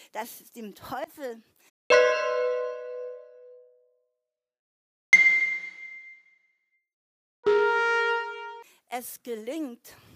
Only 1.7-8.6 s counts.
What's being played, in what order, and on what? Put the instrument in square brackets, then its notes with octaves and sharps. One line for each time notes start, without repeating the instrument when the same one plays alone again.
[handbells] B4 D5 D#5 C6 F#6 B6
[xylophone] C7
[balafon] G#4 [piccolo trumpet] A#4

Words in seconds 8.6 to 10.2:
es gelingt,